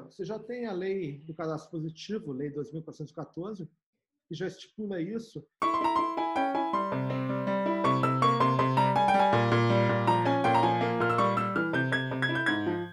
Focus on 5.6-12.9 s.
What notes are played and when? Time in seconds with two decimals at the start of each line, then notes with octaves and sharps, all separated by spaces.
5.62 E4 C#6
5.74 C6
5.81 E4 A#5
5.96 E4 C6
6.17 E4 G#5
6.36 C#4 G5
6.55 E4 G#5
6.73 G3 C6
6.92 C3
7.10 C4
7.29 G3
7.47 G3
7.66 E4
7.84 C3 C#6
8.03 C3 E6
8.22 A#3 C#6
8.40 C3 C6
8.59 C3 C6
8.77 G3 A#5
8.96 G3 G#5
9.08 G5
9.14 G3
9.19 G#5
9.33 A#2
9.52 A#2
9.70 G3
9.89 A#2
10.07 F3 A#5
10.25 C#4 G#5
10.44 A#2 G5
10.55 A#5
10.63 F3 G#5
10.81 A#3
11.00 A#2 F6
11.10 E6
11.18 G3 C#6
11.37 G3 E6
11.56 E3 F6
11.73 C3 G6
11.92 C3 G#6
12.11 C3
12.22 G#6
12.29 E4
12.35 G6
12.46 G#2 G#6
12.66 F3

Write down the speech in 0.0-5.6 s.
Você já tem a lei do cadastro positivo, lei 2414, que já estipula isso.